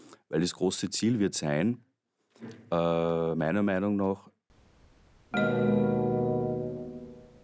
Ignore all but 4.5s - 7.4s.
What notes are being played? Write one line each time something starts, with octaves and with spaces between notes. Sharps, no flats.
D#2 B2 G#3 D#5